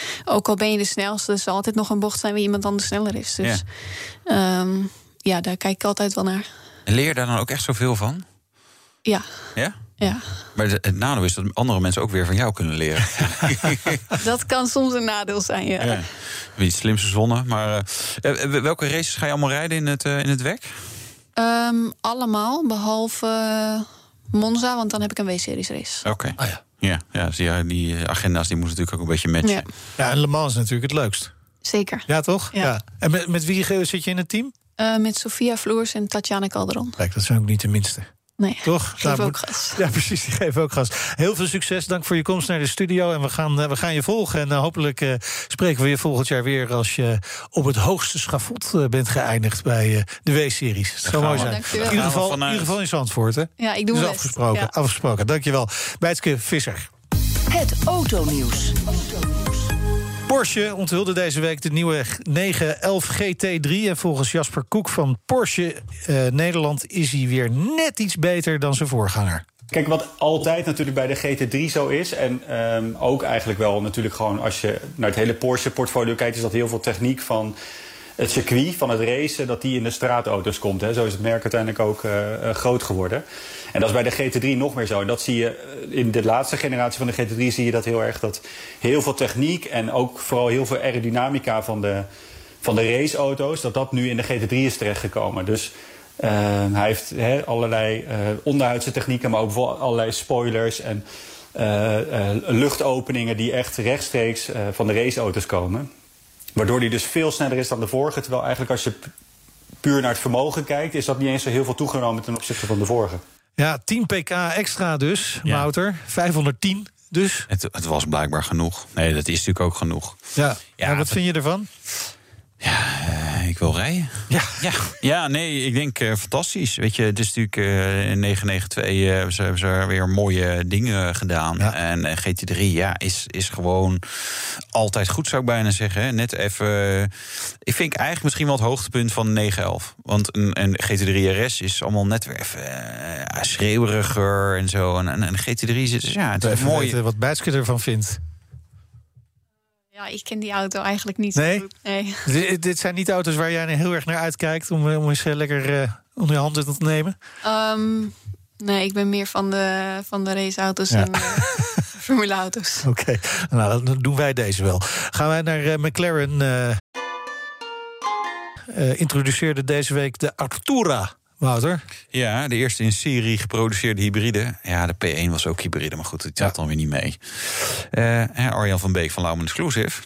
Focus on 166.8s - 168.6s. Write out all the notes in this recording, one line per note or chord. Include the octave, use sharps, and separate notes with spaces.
F4 B4 D5 A5
D5
A#4
G#4 C6 D6
F4 A#5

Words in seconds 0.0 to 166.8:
ook al ben je de snelste, er zal altijd nog een bocht zijn waar iemand anders sneller is. Dus ja, ja daar kijk ik altijd wel naar. En leer je daar dan ook echt zoveel van? Ja, Ja? Ja. Maar het nadeel is dat andere mensen ook weer van jou kunnen leren. dat kan soms een nadeel zijn, ja. Ja. Het slimste zonne. Maar eh, eh, welke races ga je allemaal rijden in het, eh, in het WEC? Ehm, allemaal, behalve eh, Monza, want dan heb ik een W-series race. Oké. Ah ja. Ja, ja, dus ja, die agenda's die moeten natuurlijk ook een beetje matchen. Ja, Ja, en Le Mans is natuurlijk het leukst. zeker. Ja, toch? Ja. En met, met wie zit je in het team? Eh, met Sofia Vloers en Tatjana Calderon. Kijk, dat zijn ook niet de minste. Nee, Toch? geef Nou, ook moet- gas. Ja, precies. Die geven ook gas. Heel veel succes. Dank voor je komst naar de studio. En we gaan, eh, we gaan je volgen. En eh, hopelijk eh, spreken we je volgend jaar weer... als je op het hoogste schafot bent geëindigd bij eh, de W-series. Het zou mooi zijn. In ieder, geval, in ieder geval in Zandvoort, hè? Ja, ik doe Dus afgesproken. Ja. Afgesproken. Dankjewel. Bijtske Visser. Het autonieuws. Porsche onthulde deze week de nieuwe 911 GT3. En volgens Jasper Koek van Porsche eh, Nederland is hij weer net iets beter dan zijn voorganger. Kijk, wat altijd natuurlijk bij de GT3 zo is... en ehm, ook eigenlijk wel natuurlijk gewoon als je naar het hele Porsche-portfolio kijkt... is dat heel veel techniek van het circuit, van het racen... dat die in de straatauto's komt. Hè. Zo is het merk uiteindelijk ook eh, eh, groot geworden. En dat is bij de GT3 nog meer zo. En dat zie je eh, in de laatste generatie van de GT3 zie je dat heel erg... dat heel veel techniek en ook vooral heel veel aerodynamica van de, van de raceauto's... dat dat nu in de GT3 is terechtgekomen. Dus... Uh, hij heeft he, allerlei uh, onderhuidse technieken, maar ook allerlei spoilers en uh, luchtopeningen die echt rechtstreeks van de raceauto's komen. Waardoor die dus veel sneller is dan de vorige. Terwijl eigenlijk als je puur naar het vermogen kijkt, is dat niet eens zo heel veel toegenomen ten opzichte van de vorige. Ja, 10 pk extra dus, Ja. Wouter. 510 dus. Het, het was blijkbaar genoeg. Nee, dat is natuurlijk ook genoeg. Ja. Ja, maar wat vind je ervan? Eh, ik wil rijden. Ja. Ja, ja nee, ik denk eh, fantastisch. Weet je, het is natuurlijk eh, in 992 eh, hebben ze, hebben ze weer mooie dingen gedaan. Ja. En eh, GT3 ja, is, is gewoon altijd goed, zou ik bijna zeggen. Net even. ik vind eigenlijk misschien wel het hoogtepunt van 911. Want een, een GT3 RS is allemaal net weer even schreeuweriger en zo. En, en, en GT3 zit, dus ja, het is mooi. wat Bijtske ervan vindt. Ja, ik ken die auto eigenlijk niet Nee? zo goed. Nee. Dit, dit zijn niet auto's waar jij heel erg naar uitkijkt... om, eh, om eens eh, lekker eh, onder je handen te nemen? Ehm, Nee, ik ben meer van de, van de raceauto's Ja. en uh, formuleauto's. Oké, nou dan doen wij deze wel. Gaan wij naar McLaren.